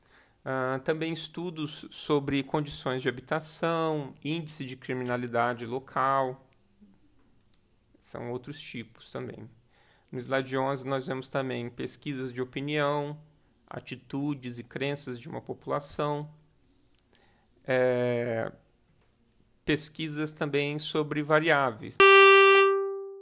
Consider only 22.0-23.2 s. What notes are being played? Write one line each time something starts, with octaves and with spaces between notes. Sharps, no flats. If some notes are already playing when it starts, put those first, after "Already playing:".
Already playing: G4